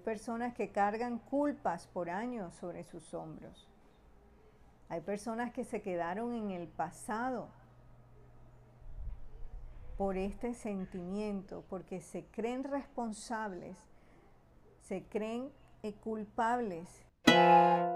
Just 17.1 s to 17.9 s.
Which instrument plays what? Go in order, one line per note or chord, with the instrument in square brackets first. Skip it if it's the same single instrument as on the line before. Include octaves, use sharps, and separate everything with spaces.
[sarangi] F3 [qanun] B4 E5 [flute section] G#5